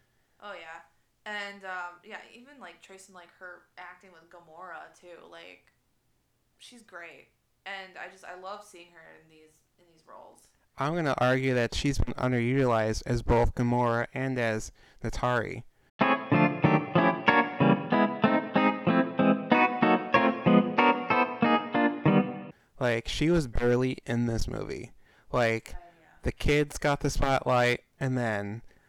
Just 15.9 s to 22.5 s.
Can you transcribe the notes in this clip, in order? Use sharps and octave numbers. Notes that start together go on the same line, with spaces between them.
A3 C4 E4 G#4 C#5
D3 F3 A3 D4 F4
D#3 F#3 A3 D4 G4
F3 A3 C#4 E4 G4
A#3 D4 F#4 A#4 C#5
C#3 E3 G3 A#3
G#3 B3 E4
A3 C4 D#4
G#3 C4 D#4 G#4
F3 A3 C4 E4
E3 G#3 C4
B3 D#4 F#4 B4
F#3 A#3 D#4 F#4 A4
A3 C4 F4 A#4 C#5
F3 G#3 B3
B3 D4 F#4 A#4 C#5
B3 E4 A4 C5
A#3 D#4 G#4
A#3 D4 F4
D#3 G3 B3